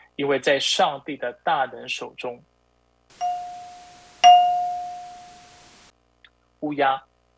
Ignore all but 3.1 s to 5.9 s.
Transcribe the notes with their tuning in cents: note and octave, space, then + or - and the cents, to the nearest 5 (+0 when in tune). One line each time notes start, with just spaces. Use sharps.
F5 +40
F5 +40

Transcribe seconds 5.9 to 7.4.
乌鸦